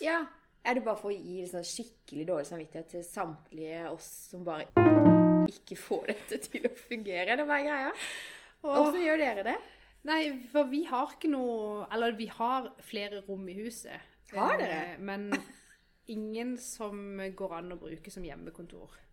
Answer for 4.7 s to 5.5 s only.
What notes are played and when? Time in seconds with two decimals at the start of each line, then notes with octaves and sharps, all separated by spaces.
4.77 A2 F4
4.86 D#4
4.96 D4
5.05 F3 D#4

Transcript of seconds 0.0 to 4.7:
Ja. Er det bare for å gi liksom skikkelig dårlig samvittighet til samtlige oss som bare